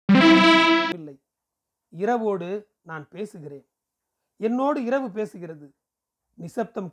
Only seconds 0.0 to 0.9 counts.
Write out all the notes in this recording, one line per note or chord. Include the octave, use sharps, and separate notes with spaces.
G3
C4
E4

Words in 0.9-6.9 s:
இல்லை. இரவோடு நான் பேசுகிறேன். என்னோடு இரவு பேசுகிறது. நிசப்தம்